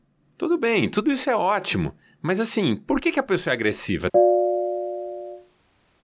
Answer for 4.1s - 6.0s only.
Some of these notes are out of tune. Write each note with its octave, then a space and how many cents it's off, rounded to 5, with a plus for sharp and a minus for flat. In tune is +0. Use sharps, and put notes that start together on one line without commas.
F#4 -45 D5 +0 F5 +0